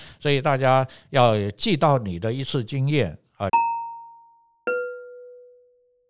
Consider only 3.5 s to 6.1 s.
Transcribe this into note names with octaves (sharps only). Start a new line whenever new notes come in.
A#5
B4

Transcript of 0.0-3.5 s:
所以大家要记到你的一次经验啊。